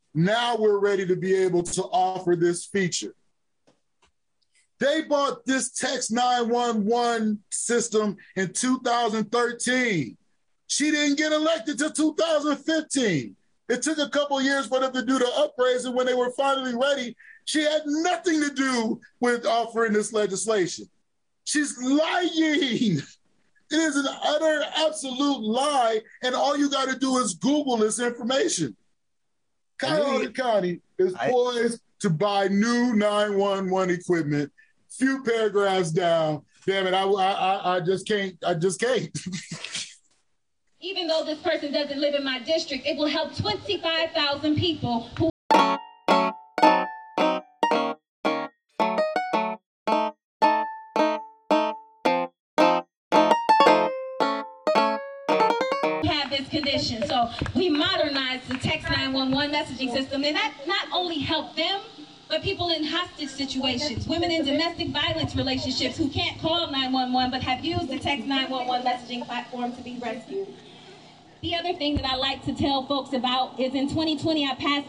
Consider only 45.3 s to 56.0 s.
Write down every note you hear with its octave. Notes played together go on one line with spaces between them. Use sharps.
A5
F#3 A3 C#4 A#5
F#3 A3 C#4
F#5
F#3 C4 D#4 A5
F#3 C4 D#4
A#5
D#3 A#3 C#4
D#3 A#3 C#4
F#3 A3
D#5
F#5
F#3 A3
A3 D#4
A3 D#4 A5
A3 D#4
A3 D#4
F3 C4
F3 C4 D#4
F3 A3 D#4
A#5
A5
C#5
F3 A3 D#4 C5
A3 C#4
D#5
A3 C#4 C#5
D#3 F#3 A#3 D#4
A4
A#4
C5
C#5
D#3 F#3